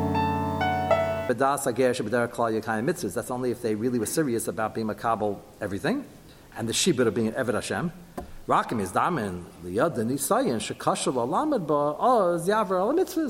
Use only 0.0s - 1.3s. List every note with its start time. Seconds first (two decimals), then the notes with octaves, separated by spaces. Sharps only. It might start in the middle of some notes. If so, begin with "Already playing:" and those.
Already playing: F#2 D3 A3 A5
0.15 A5
0.61 F#5
0.91 E5